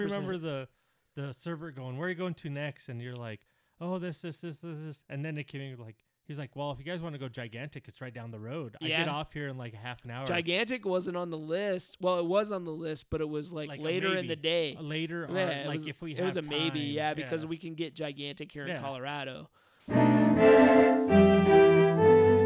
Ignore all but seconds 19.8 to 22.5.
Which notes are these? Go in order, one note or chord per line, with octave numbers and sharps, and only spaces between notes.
B2 A3 D4 D#4
C4 D4 A4 C5 E5 F5
F2 G3 G4 E5
E3 E4 G4
G2 B3 A4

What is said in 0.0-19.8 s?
remember the the server going, "Where are you going to next?" And you're like, "Oh, this, this, this, this, this," and then they came like, he's like, "Well, if you guys want to go gigantic, it's right down the road. I get off here in like half an hour." Gigantic wasn't on the list. Well, it was on the list, but it was like, Like later in the day. Uh, later, or Yeah, it like was, if we had it was a have maybe, yeah, because we can get gigantic here in Colorado.